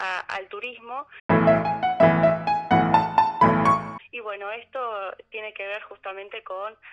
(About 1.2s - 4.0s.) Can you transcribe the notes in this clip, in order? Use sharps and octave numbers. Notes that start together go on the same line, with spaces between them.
B1 A2 E3 E5
E5
G#5
F#5
B1 A2 E3 E5
E5
G#5
B1 A2 E3 F#5
A5
A5
B1 A2 E3 B5
C#6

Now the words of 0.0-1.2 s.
al turismo.